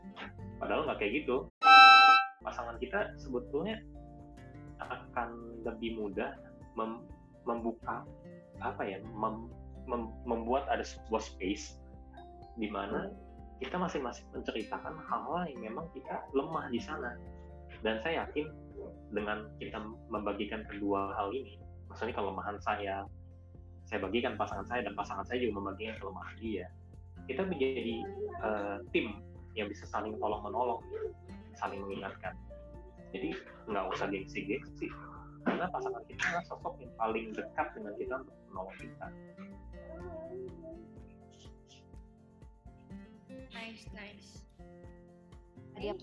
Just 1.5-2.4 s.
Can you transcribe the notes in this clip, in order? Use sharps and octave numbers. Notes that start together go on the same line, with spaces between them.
G5 E6